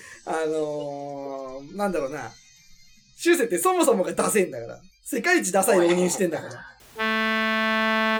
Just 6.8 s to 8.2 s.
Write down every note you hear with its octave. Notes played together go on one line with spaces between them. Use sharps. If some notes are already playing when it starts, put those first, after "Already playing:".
A3